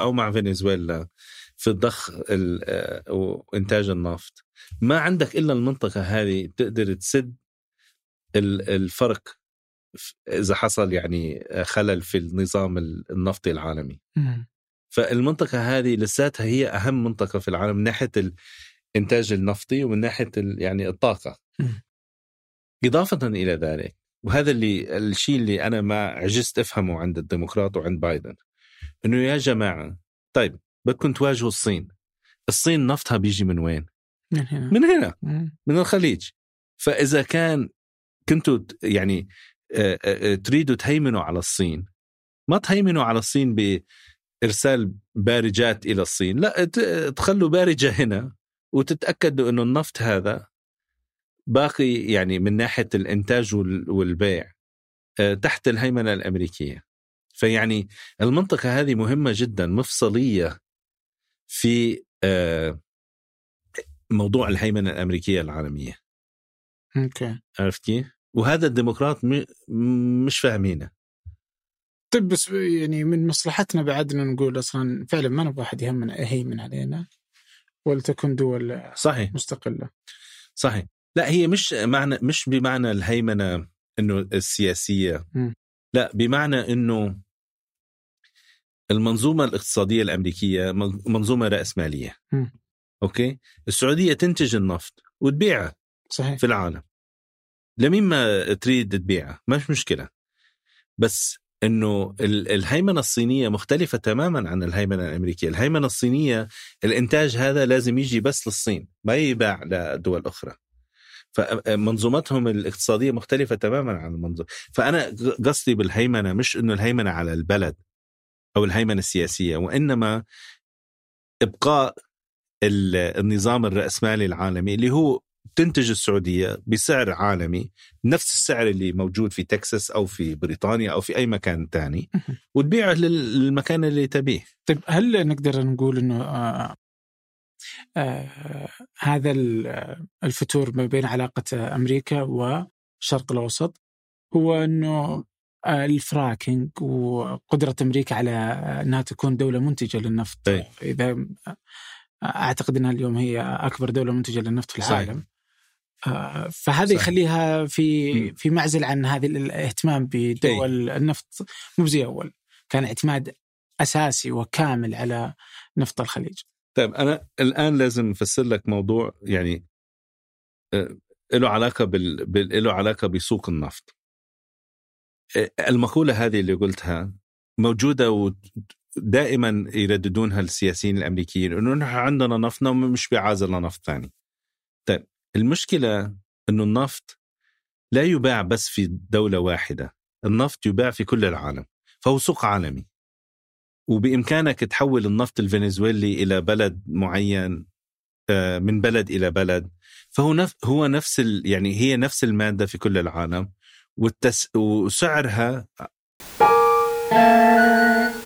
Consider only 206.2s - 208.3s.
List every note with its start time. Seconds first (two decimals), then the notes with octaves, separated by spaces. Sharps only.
206.40 A#4 G#5 D6
207.11 A3 A#3 A5
207.56 F#6